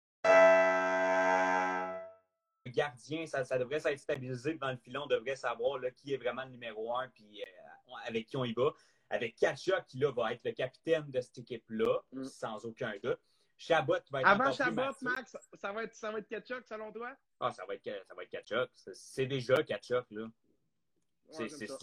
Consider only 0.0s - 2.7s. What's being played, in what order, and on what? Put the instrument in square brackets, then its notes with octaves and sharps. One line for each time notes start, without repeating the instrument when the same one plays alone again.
[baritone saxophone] F#2 [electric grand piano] E5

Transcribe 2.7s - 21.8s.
gardien, ça, ça devrait s'être stabilisé devant le filon, on devrait savoir là, qui est vraiment le numéro un puis euh, avec qui on y va. Avec Kachuk qui là, va être le capitaine de cette équipe-là, Mm. sans aucun doute. Chabot va être Avant Chabot. Max, ça va être, ça va être Ketchuk, selon toi? Ah, ça va être, ça va être Kachuk. C'est- déjà Kachuk, là. C'est-